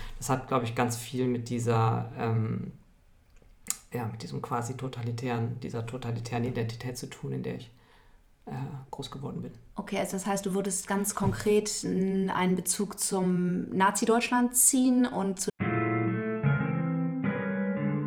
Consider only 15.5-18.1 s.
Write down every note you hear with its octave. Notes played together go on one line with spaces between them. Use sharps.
A#2 F#3 G#3 A3 E4 F4
A3
C#3 G#3 A#4
E3 C4
G3 G#3 A#4 B4 C#5
D3 G#3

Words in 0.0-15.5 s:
Das hat, glaube ich, ganz viel mit dieser ähm, ja, mit diesem quasi totalitären, dieser totalitären Identität zu tun, in der ich äh, groß geworden bin. Okay, also das heißt, du würdest ganz konkret einen Bezug zum Nazi-Deutschland ziehen und zu